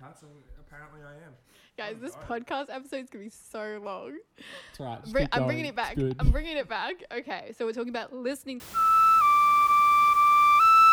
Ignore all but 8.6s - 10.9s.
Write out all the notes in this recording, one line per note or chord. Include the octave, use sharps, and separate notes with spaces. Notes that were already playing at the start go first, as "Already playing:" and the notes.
E6
D6
D6
D6
E6